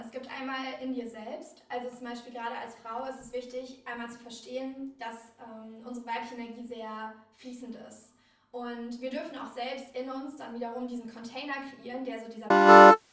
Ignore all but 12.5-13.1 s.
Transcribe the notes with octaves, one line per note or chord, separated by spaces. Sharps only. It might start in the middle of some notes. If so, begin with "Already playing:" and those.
Already playing: G3 D4 F4
A4